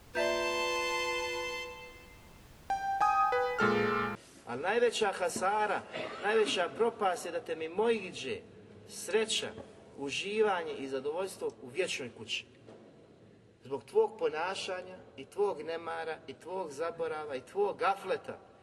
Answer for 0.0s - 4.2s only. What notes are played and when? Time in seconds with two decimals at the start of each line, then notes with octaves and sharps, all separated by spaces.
0.15 F4 B4 D5 E5 A5 A#5 C6 G6
2.70 G5
3.01 G5 G#5 D#6
3.32 B4
3.59 A#2 G#3 A4 F6